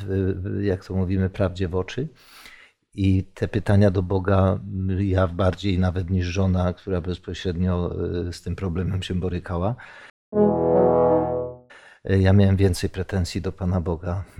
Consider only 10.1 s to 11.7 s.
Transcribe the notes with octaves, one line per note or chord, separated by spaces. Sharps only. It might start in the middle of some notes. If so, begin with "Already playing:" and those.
E2 B2 G#3
F#3
D#4